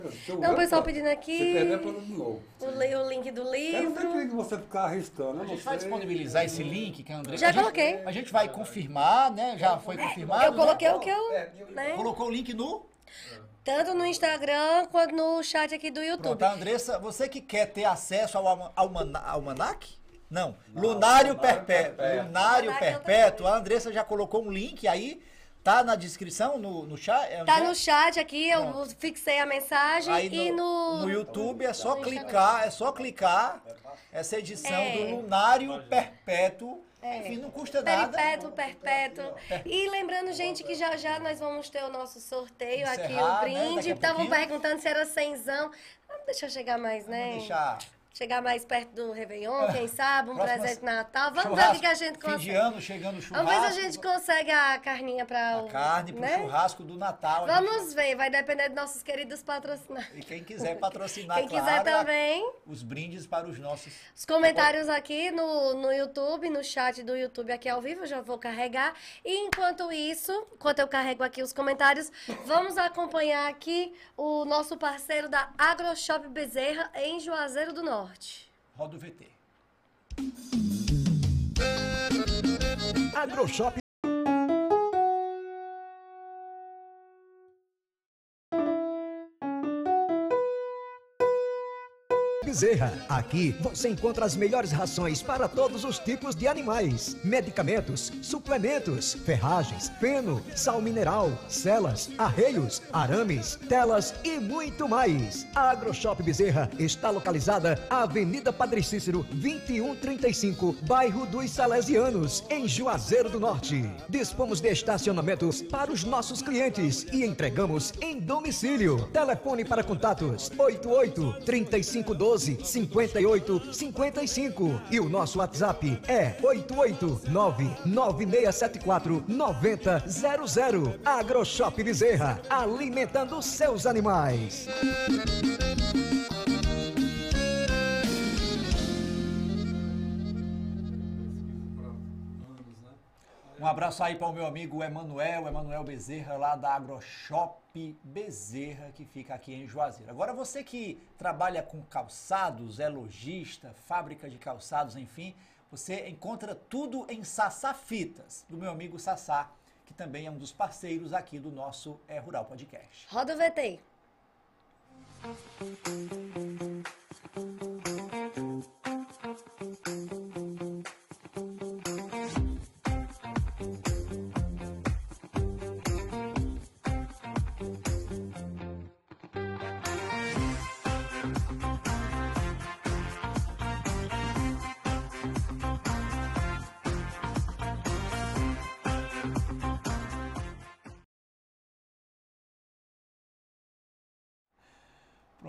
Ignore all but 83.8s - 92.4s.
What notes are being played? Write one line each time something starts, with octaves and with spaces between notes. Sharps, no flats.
D4
C#4
E4
G#4
F#4
E4
D4
E4
C#4
D4
F#4
E4
B4
B4
B4